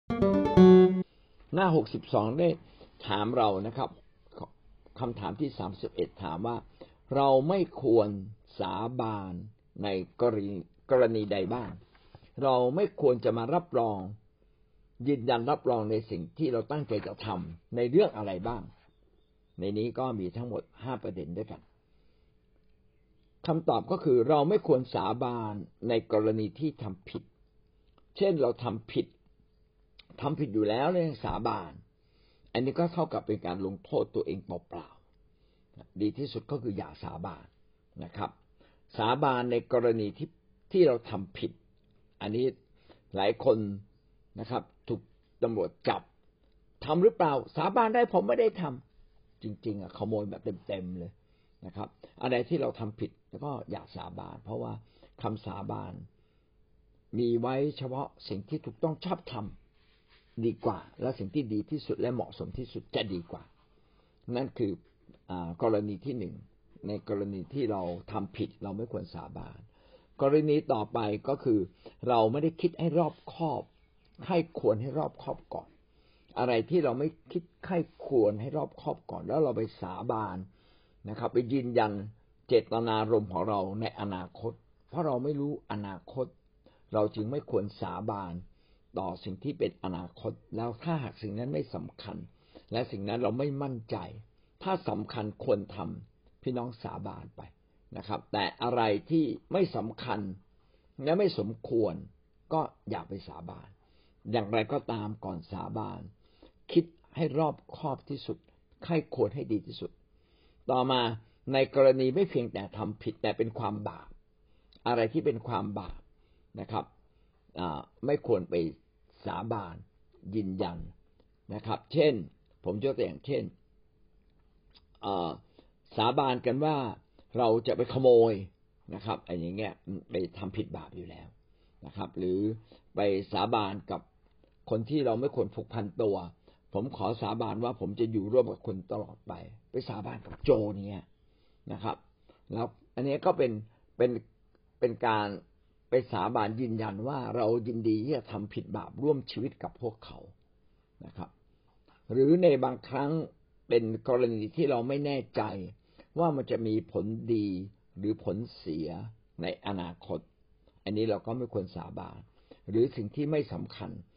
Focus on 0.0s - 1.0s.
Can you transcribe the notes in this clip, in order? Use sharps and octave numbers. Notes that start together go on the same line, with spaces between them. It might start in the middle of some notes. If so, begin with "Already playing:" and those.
A#3
G3
D4
A4
F#3